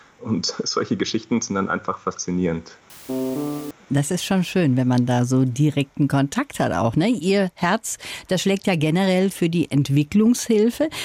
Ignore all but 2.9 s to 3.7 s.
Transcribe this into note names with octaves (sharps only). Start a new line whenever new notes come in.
C3
D3